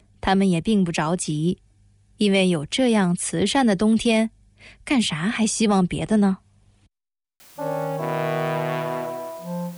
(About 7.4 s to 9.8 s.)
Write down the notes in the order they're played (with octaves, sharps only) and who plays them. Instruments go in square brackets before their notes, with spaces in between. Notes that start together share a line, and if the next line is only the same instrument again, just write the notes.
[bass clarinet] D#3 [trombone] C#4 [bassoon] D4
[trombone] B2 [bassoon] E4
[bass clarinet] F3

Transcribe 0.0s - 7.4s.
他们也并不着急，因为有这样慈善的冬天，干啥还希望别的呢